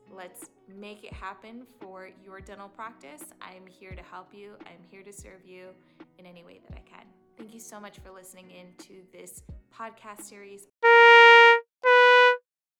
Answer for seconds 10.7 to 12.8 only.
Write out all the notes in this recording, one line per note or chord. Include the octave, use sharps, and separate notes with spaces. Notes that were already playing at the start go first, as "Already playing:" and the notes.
A#4
B4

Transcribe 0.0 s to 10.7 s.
Let's make it happen for your dental practice. I'm here to help you, I'm here to serve you in any way that I can. Thank you so much for listening in to this podcast series.